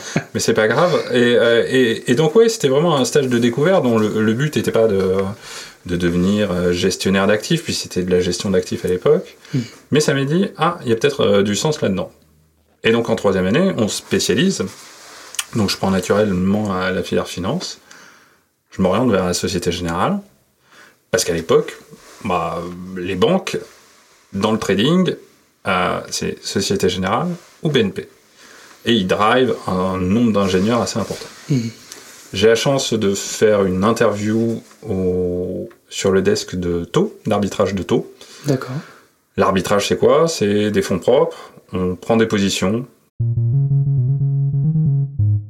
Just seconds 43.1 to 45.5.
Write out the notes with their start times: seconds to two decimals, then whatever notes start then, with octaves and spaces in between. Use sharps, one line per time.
43.20 A#2
43.37 A#2
43.53 C#3
43.70 C#3
43.86 C#3
43.97 B2
44.08 C#3
44.20 C#3
44.53 C#3
44.64 D#3
44.75 D#3
44.86 C#3
45.19 G#2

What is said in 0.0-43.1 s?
mais c'est pas grave. Et, et, et donc, ouais, c'était vraiment un stage de découverte dont le, but n'était pas de, de devenir gestionnaire d'actifs, puis c'était de la gestion d'actifs à l'époque. Mhm. Mais ça m'a dit, ah, il y a peut-être du sens là-dedans. Et donc en troisième année, on spécialise. Donc je prends naturellement à la filière finance. Je m'oriente vers la Société Générale. Parce qu'à l'époque, bah, les banques, dans le trading, euh, c'est Société Générale ou BNP. et il drive un nombre d'ingénieurs assez important. Mhm. J'ai la chance de faire une interview au- sur le desk de taux, d'arbitrage de taux. D'accord. L'arbitrage, c'est quoi? C'est des fonds propres, on prend des positions